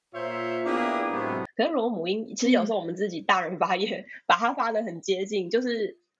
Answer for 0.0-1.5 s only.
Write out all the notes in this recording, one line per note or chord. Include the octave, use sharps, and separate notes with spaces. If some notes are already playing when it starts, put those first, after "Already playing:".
A#2 F4 C5 C#5 E5
A#3 B3 D4 E4 G4 G#4
A2 C3 F#3 G#3 A3 B3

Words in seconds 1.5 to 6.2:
可是如果母音，其实有时候我们自己大人发也 把它发的很接近，就是。